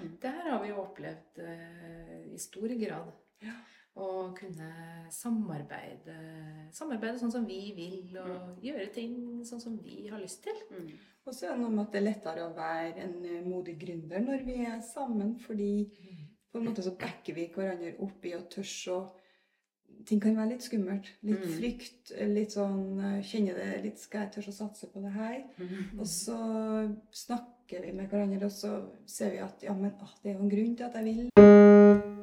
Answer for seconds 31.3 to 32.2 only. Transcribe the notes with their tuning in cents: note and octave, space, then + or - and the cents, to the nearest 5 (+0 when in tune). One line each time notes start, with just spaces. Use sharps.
G#3 -20